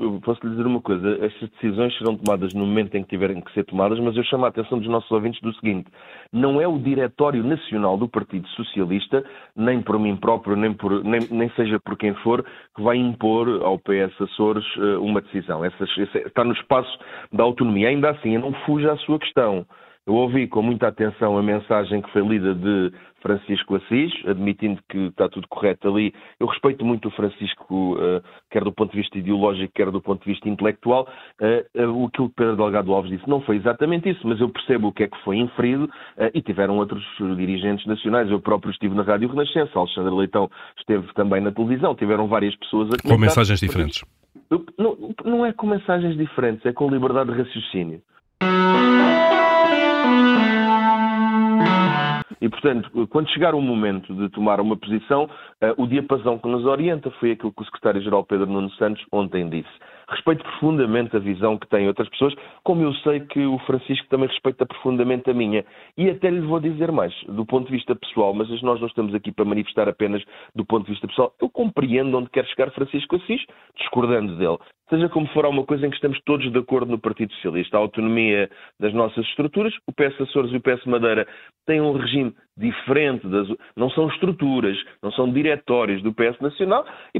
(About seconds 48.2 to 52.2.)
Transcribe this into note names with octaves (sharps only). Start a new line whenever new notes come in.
F#3
B3
D4
E4
F#4
E4
E4
D4
B3
A3
E3
F#3
D3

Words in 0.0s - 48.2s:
posso lhe dizer uma coisa, estas decisões serão tomadas no momento em que tiverem que ser tomadas, mas eu chamo a atenção dos nossos ouvintes do seguinte, não é o Diretório Nacional do Partido Socialista, nem por mim próprio, nem, por, nem, nem seja por quem for, que vai impor ao PS Açores eh, uma decisão. Essa, essa, está no espaço da autonomia. Ainda assim, não fuja à sua questão. Eu ouvi com muita atenção a mensagem que foi lida de Francisco Assis, admitindo que está tudo correto ali. Eu respeito muito o Francisco, uh, quer do ponto de vista ideológico, quer do ponto de vista intelectual. Uh, uh, aquilo que Pedro Delgado Alves disse não foi exatamente isso, mas eu percebo o que é que foi inferido e tiveram outros dirigentes nacionais. Eu próprio estive na Rádio Renascença, Alexandre Leitão esteve também na televisão, tiveram várias pessoas a comentar. Com mensagens diferentes. Não, não é com mensagens diferentes, é com liberdade de raciocínio.